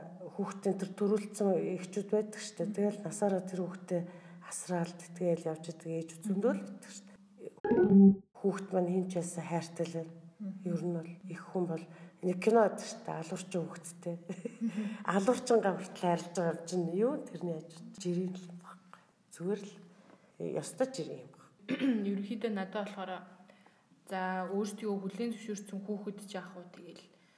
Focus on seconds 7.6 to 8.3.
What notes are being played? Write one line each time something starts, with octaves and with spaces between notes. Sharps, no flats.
G#4
A#3
F#4
G#3
G3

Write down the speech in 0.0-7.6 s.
хүүхдийн тэр төрүүлсэн эхчүүд байдаг дээ. Тэгэл насаараа тэр хүүхдээ асраалт тэгэл явж идэг ээж зөндөл гэдэг дээ.